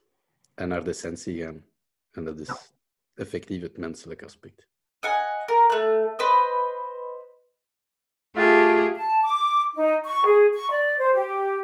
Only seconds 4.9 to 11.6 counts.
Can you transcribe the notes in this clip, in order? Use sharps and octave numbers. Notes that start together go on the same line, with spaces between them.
D#5 F#5 G#5
A#4
A3 F#6
B4 C5 D#5
A3 F4 G4 G#4
A5
D6
D#4
C#6
G#4
C#6
D5
C5
G4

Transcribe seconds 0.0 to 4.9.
en naar de essentie gaan. En dat is effectief het menselijke aspect.